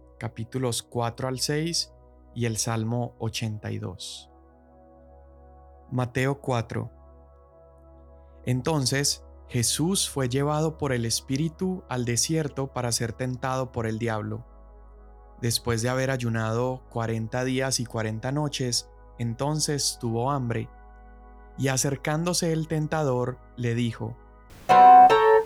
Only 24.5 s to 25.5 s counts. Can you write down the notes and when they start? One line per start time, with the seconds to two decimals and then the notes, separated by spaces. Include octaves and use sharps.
24.69 G3 B3 C4 F#4
25.10 A4 C#5 G5 A#5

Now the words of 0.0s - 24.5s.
capítulos 4 al 6 y el Salmo 82. Mateo 4. Entonces Jesús fue llevado por el Espíritu al desierto para ser tentado por el diablo. Después de haber ayunado cuarenta días y cuarenta noches, entonces tuvo hambre y acercándose el tentador, le dijo,